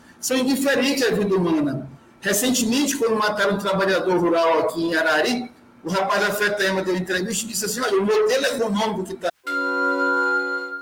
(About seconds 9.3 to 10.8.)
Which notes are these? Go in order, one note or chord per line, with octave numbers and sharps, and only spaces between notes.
C#4 F#4 B4 F6